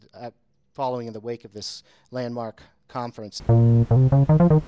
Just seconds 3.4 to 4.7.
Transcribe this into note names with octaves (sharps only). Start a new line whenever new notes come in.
A#2
A#2
C3
C#3
D#3
F3
D#3